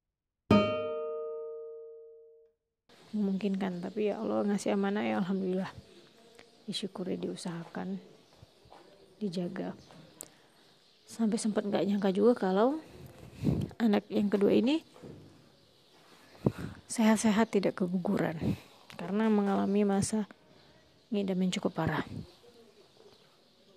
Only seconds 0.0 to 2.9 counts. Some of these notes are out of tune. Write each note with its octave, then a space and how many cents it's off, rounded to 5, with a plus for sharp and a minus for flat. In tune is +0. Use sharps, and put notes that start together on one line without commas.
A#4 -35 D#5 -15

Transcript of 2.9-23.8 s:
memungkinkan tapi ya Allah ngasih amanah ya Alhamdulillah disyukuri diusahakan dijaga sampai sempat nggak nyangka juga kalau anak yang kedua ini sehat-sehat tidak keguguran. Karena mengalami masa ngidam yang cukup parah.